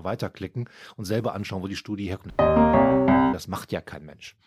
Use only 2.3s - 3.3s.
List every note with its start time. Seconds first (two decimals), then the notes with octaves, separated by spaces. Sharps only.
2.39 D#2 D#5
2.56 A#3
2.73 C2 C#5
2.90 C3
3.08 C2